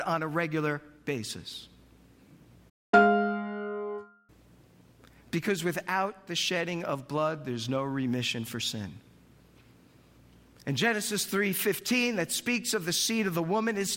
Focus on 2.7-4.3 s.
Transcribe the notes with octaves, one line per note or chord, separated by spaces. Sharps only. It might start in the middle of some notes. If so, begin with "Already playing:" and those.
G#3 F5 F6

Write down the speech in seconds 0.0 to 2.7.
on a regular basis.